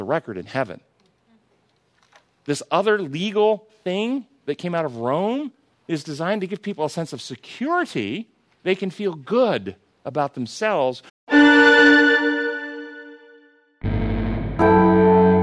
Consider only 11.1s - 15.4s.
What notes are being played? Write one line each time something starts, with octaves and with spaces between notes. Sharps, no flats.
D4 A#4 F#6 A6
G1 A2
F#2 E4 A4 G5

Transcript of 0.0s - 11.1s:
record in heaven. This other legal thing that came out of Rome is designed to give people a sense of security. They can feel good about themselves